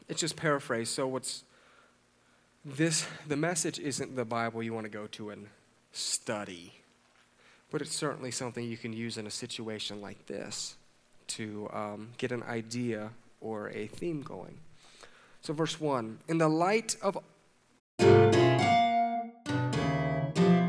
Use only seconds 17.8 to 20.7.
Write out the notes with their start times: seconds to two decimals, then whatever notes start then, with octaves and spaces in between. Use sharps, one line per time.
17.99 G#2 C3 G3 A3 F4
18.32 B2 C#4 E4 F4 G#4
18.58 A#3 F5 F#5
19.46 B2 D4
19.73 D#2 C#3 E4
20.35 B2 F3 E4 G4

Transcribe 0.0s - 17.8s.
it's just paraphrased. So what's this, the message isn't the Bible you want to go to and study, but it's certainly something you can use in a situation like this to um, get an idea or a theme going. So, verse 1 In the light of